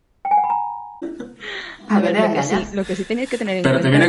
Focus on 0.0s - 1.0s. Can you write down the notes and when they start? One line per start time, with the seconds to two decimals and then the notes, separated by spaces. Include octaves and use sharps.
0.25 G5
0.31 G#5
0.37 F#5
0.44 B5
0.50 A#5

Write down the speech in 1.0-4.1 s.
A ver, lo que, sí, lo que sí tenéis que tener en Pero te viene